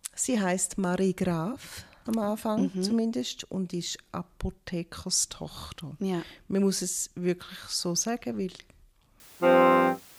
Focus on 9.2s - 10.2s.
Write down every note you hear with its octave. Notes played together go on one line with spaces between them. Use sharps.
G2 F3 C4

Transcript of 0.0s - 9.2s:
sie heißt Marie Graf am Anfang Mhm. zumindest und ist Apothekerstochter. Ja. Man muss es wirklich so sagen, weil,